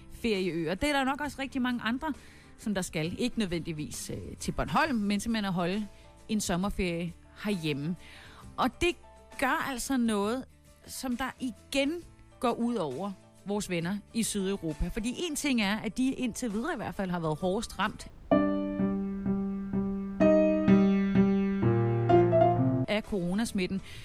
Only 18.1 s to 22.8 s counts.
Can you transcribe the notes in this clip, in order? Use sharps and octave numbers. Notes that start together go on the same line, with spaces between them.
G3 D4 D5
G3
G3
G3
G3 D#4 D#5
G3
G3
A#2
F3 F4 F5
E5
F4 F5
C3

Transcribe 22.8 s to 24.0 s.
af coronasmitten.